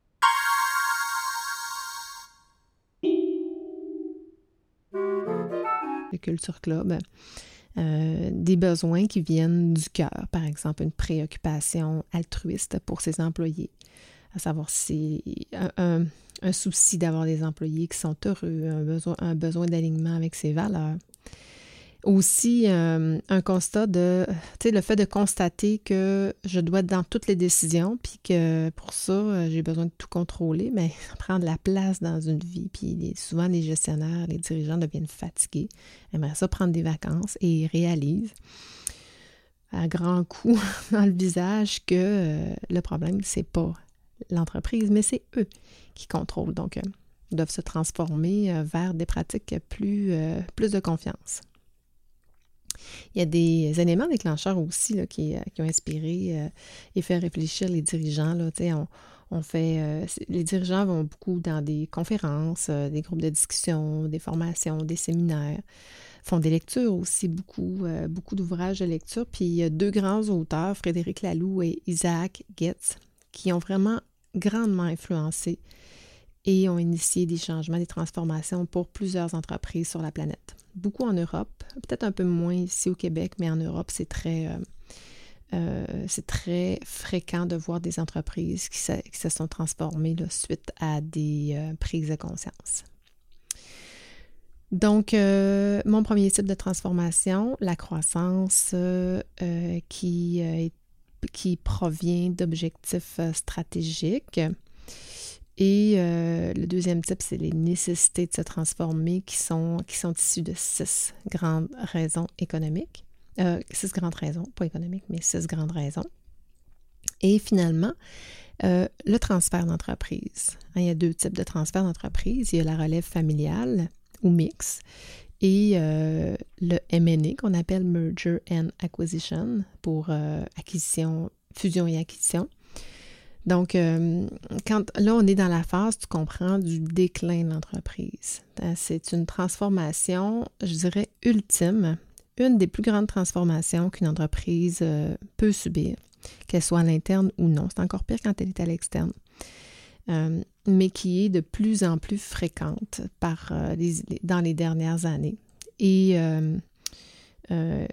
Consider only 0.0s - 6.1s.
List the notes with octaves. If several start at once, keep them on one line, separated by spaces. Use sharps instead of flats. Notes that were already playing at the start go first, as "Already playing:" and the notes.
A#5 C6 C#6 F6 G6 G#6
D#4 E4 F#4 G4
G#3 F#4 G4
C#3 F3 A#3 F4 G#4 A4
F4 G4 A#4 D5 D#5
F#5 A5 E6
C#4 D#4 F#4 G#5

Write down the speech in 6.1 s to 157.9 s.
le Culture Club. Euh, des besoins qui viennent du cœur, par exemple une préoccupation altruiste pour ses employés, à savoir si un, un souci d'avoir des employés qui sont heureux, un besoin d'alignement avec ses valeurs, aussi euh, un constat de, tu sais, le fait de constater que je dois être dans toutes les décisions, puis que pour ça, euh, j'ai besoin de tout contrôler, mais prendre la place dans une vie. Puis souvent, les gestionnaires, les dirigeants deviennent fatigués, aimeraient ça prendre des vacances et réalisent à grands coups dans le visage que euh, le problème, c'est pas l'entreprise, mais c'est eux qui contrôlent. Donc, ils doivent se transformer vers des pratiques plus, plus de confiance. Il y a des éléments déclencheurs aussi euh, qui, ont inspiré euh, et fait réfléchir les dirigeants. Là, on, fait, euh, les dirigeants vont beaucoup dans des conférences, des groupes de discussion, des formations, des séminaires, font des lectures aussi, beaucoup, beaucoup d'ouvrages de lecture. Puis il y a deux grands auteurs, Frédéric Laloux et Isaac Getz, qui ont vraiment grandement influencé et ont initié des changements, des transformations pour plusieurs entreprises sur la planète. Beaucoup en Europe, peut-être un peu moins ici au Québec, mais en Europe, c'est très, euh, euh, très fréquent de voir des entreprises qui se, sont transformées suite à des euh, prises de conscience. Donc, mon premier type de transformation, la croissance qui, qui provient d'objectifs stratégiques et euh, le deuxième type, c'est les nécessités de se transformer qui sont, qui sont issues de six grandes raisons économiques. Euh, six grandes raisons, pas économiques, mais six grandes raisons. Et finalement, euh, le transfert d'entreprise. Hein, il y a deux types de transfert d'entreprise. Il y a la relève familiale ou mix et le M&A qu'on appelle Merger and Acquisition pour acquisition, fusion et acquisition. Donc, euh, quand là, on est dans la phase, tu comprends, du déclin de l'entreprise. Hein, c'est une transformation, je dirais, ultime, une des plus grandes transformations qu'une entreprise euh, peut subir, qu'elle soit à l'interne ou non. C'est encore pire quand elle est à l'externe. Euh, mais qui est de plus en plus fréquente par, dans les dernières années. Et euh,